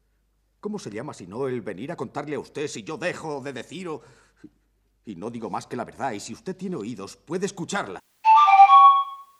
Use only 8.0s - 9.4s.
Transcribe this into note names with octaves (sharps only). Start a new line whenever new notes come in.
A5
D6
G5
G5
C#6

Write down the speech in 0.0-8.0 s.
¿Cómo se llama si no el venir a contarle a usted si yo dejo de decir o... Y no digo más que la verdad, y si usted tiene oídos, puede escucharla.